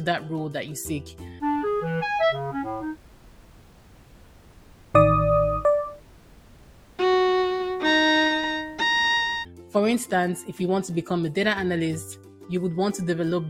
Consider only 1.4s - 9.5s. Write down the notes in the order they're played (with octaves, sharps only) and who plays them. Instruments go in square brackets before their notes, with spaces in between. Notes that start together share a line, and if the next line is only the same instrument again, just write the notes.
[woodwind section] D4
G#4
E3
G#5
E5
C#3
C#4
A2
D#4
[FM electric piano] A1 D#3 D5 D#6
D5
[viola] F#4
D#4 A#5
A#5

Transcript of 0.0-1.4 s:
that role that you seek.